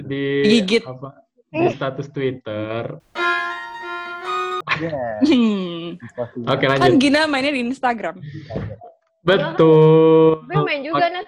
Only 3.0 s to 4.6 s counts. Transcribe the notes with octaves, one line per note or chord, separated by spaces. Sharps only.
F4 G#5
A#5
F4
F#4 D#6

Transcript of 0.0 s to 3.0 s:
di Gigit. apa? Di status Twitter.